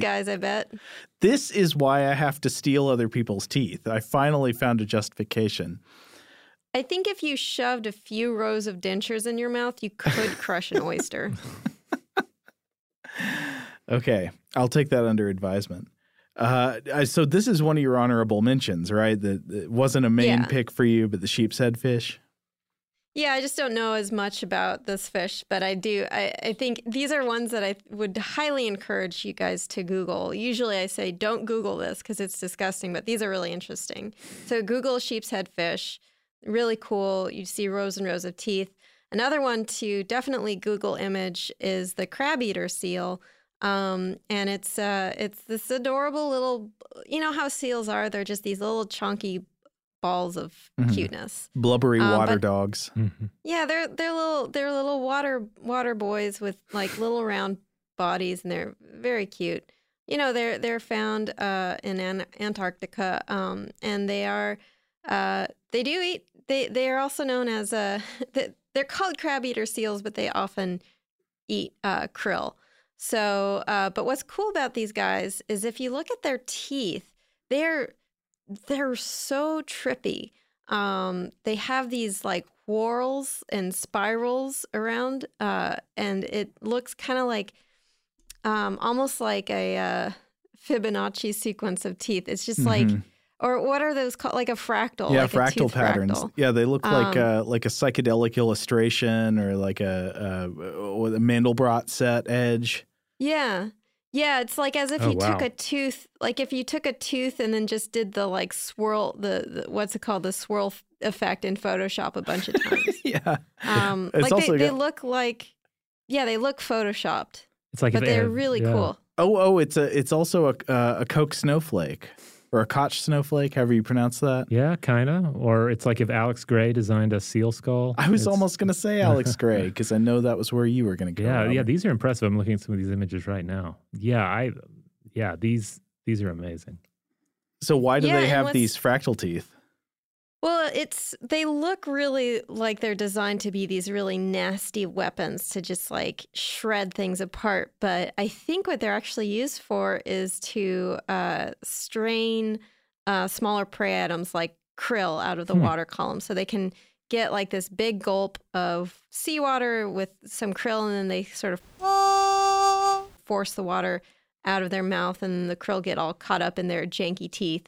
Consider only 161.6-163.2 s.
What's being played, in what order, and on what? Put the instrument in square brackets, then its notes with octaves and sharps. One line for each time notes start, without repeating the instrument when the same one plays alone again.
[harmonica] G4